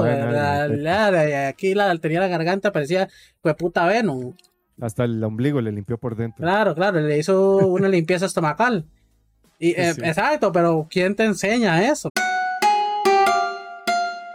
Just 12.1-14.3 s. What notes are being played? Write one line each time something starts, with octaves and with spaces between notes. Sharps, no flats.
F#5
G#4
G4
F5
F5